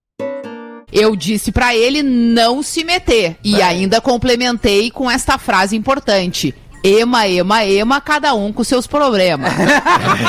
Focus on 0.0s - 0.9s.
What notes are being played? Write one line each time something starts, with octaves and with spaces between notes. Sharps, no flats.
C4 D4 B4 C#5
A#3 D4